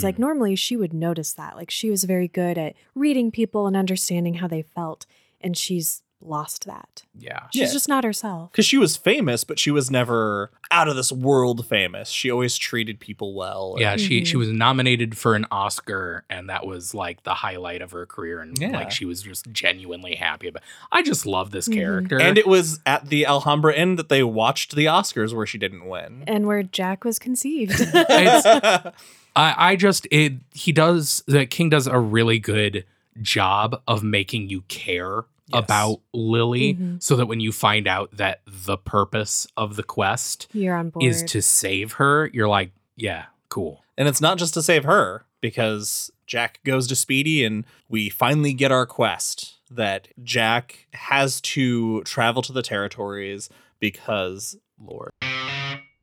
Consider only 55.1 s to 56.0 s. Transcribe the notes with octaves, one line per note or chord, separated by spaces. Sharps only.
C3
C#3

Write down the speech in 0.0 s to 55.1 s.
like, normally she would notice that. Like she was very good at reading people and understanding how they felt, and she's lost that. Yeah. She's Yeah. just not herself. because she was famous, but she was never out of this world famous. She always treated people well. Yeah, she she Mhm. was nominated for an Oscar, and that was like the highlight of her career, and Yeah. like she was just genuinely happy about. I just love this Mhm. character, And it was at the Alhambra Inn that they watched the Oscars where she didn't win. And where Jack was conceived. I, I just it he does the King does a really good job of making you care Yes. about Lily, Mhm. so that when you find out that the purpose of the quest You're on board. is to save her, you're like, yeah, cool. and it's not just to save her, because Jack goes to Speedy and we finally get our quest that Jack has to travel to the territories because Lord.